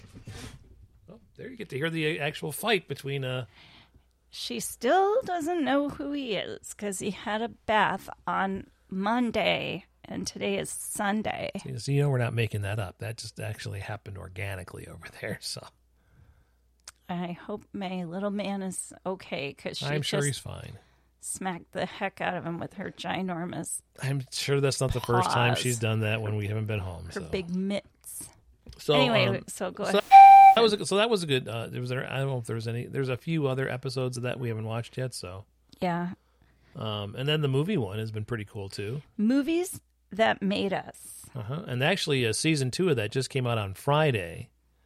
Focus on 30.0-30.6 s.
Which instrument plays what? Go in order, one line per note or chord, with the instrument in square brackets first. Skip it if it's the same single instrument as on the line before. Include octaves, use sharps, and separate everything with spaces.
[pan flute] G5